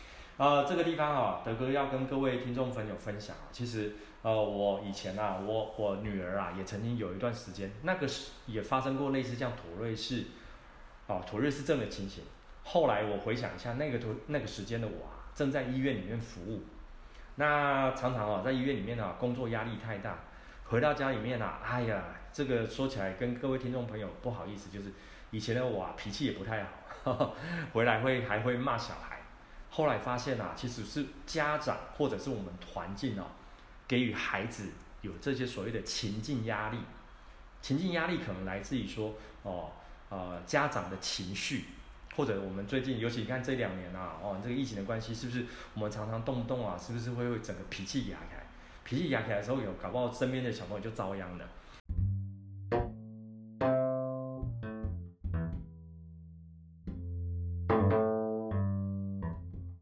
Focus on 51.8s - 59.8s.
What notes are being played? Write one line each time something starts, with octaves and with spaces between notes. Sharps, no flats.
F2
G2
A#2
A2
C3
A#2
A2
F2
F2
E2
E2
F2
A2
G2
A2
G2
E2
F2
F2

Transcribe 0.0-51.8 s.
呃，这个地方啊，德哥要跟各位听众朋友分享，其实呃，我以前啊，我我女儿啊，也曾经有一段时间，那个是也发生过类似像妥瑞氏啊妥瑞氏症的情形。后来我回想一下，那个时那个时间的我啊，正在医院里面服务，那常常啊，在医院里面啊，工作压力太大。回到家里面啊，哎呀，这个说起来跟各位听众朋友不好意思，就是以前的我啊，脾气也不太好，呵呵，回来会还会骂小孩。后来发现啊，其实是家长或者是我们环境哦，给予孩子有这些所谓的情境压力。情境压力可能来自于说哦，呃，家长的情绪，或者我们最近尤其你看这两年啊，哦，这个疫情的关系，是不是我们常常动不动啊，是不是会会整个脾气压开？脾气痒起来的时候，有搞不好身边的小朋友就遭殃了。